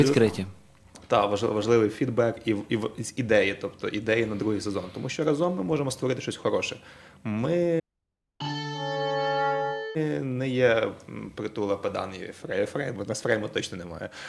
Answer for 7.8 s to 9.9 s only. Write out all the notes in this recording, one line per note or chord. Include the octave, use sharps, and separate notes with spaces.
D3 A4 A5
C#4